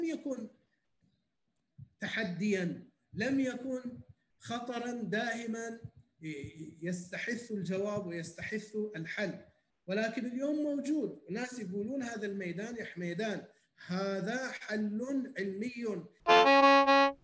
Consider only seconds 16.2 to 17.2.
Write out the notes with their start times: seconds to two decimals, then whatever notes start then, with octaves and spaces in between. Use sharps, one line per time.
16.29 F4 A4
16.45 C#4
16.62 C#4
16.87 C#4